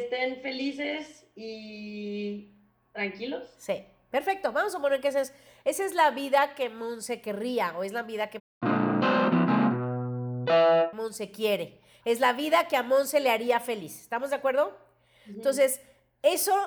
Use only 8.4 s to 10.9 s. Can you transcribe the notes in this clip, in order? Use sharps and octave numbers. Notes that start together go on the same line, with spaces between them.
A#2 D3 G#3
F#3 G#3 B3 C5 D5
F3 B3
C#3 G#3 A#3 C4
B2
B4 E5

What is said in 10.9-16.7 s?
Monse quiere. Es la vida que a Monse le haría feliz. ¿Estamos de acuerdo? Entonces, eso